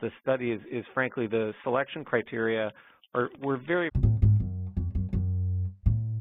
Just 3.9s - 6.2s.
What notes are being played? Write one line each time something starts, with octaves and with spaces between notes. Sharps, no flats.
B2
A2
G#2
F#2
F2
F#2
F#2
A2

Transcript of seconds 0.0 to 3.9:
this study is, is frankly the selection criteria are were very,